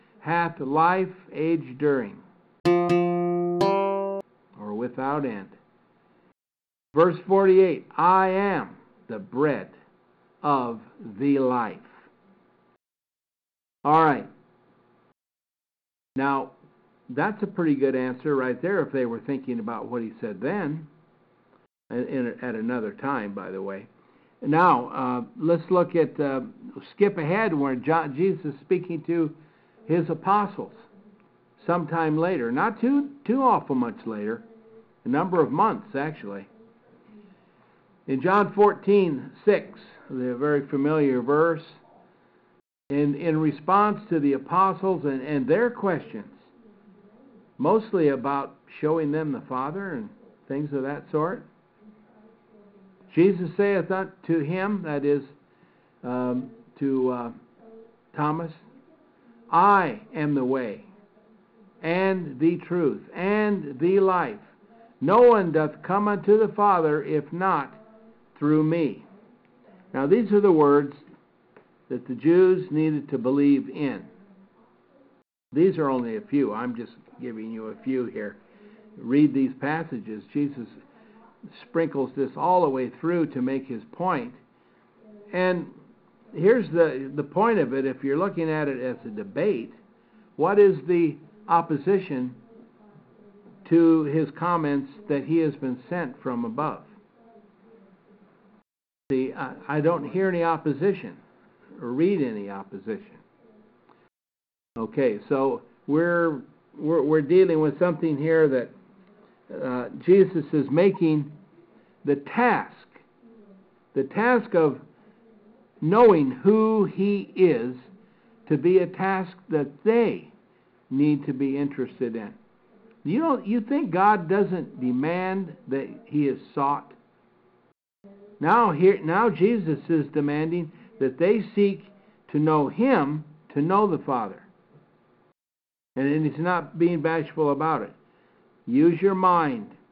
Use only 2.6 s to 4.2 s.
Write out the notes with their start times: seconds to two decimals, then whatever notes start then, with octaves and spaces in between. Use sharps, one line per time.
2.65 F3
2.89 F3
3.61 G3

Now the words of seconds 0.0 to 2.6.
hath life age during,